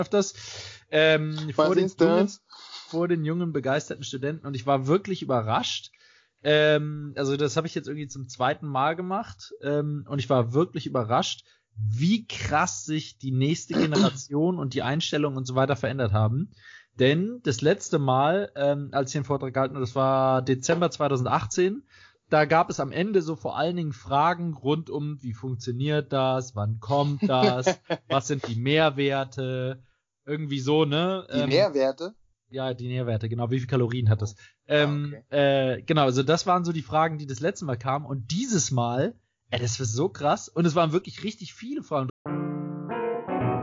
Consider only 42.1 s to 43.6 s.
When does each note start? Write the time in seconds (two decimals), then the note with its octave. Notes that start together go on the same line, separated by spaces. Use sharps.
42.26 D3 F3
42.89 A3 A#3 F4 A#4 B4
43.28 F#3 C4 D4 F4 F#4
43.40 A#1 G2 B2 A3 F#4 D#5